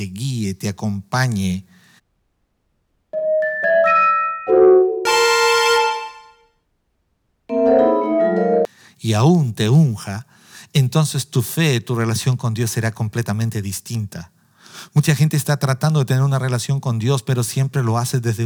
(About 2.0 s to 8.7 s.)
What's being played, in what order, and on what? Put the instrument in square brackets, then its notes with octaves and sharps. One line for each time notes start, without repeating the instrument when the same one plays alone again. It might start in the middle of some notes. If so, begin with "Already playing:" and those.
[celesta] D#5
A6
D5 E5 G#6
E6 A#6 D#7
F4 F#4 A4 C5 F#5
[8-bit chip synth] A#4 A5 C6
[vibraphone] A#3 C4 A#4 E5
A4 C5 C#5 E5 F#5
D#4 E4 G#4 B5
A3 D#4 E5
F#3 G#3 F4 A4
A4 A#4 C#5 D#5 F5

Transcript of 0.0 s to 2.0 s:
guíe, te acompañe